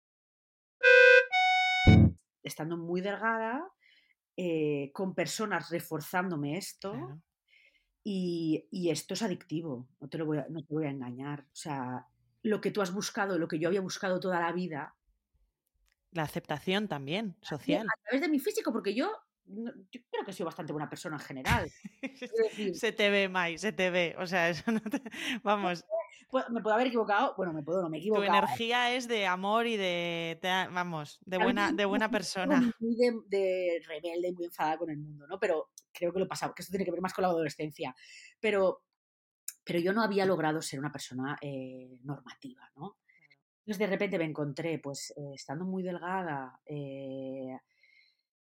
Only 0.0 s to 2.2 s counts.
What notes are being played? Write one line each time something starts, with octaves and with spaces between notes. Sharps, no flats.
B4 C5
F#5
F2 A2 D3